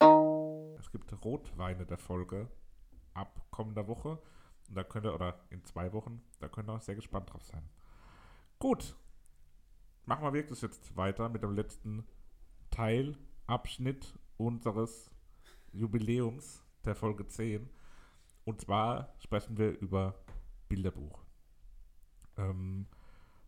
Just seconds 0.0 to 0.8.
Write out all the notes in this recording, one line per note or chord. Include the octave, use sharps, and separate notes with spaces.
D#3 D#4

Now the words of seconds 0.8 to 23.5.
Es gibt Rotweine der Folge ab kommender Woche. Und da könnt ihr, oder in zwei Wochen, da könnt ihr auch sehr gespannt drauf sein. Gut. Machen wir wirklich jetzt weiter mit dem letzten Teil, Abschnitt unseres Jubiläums der Folge 10. Und zwar sprechen wir über Bilderbuch. Ähm,